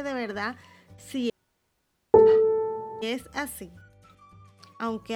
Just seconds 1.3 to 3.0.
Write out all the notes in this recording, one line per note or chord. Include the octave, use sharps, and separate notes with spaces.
A4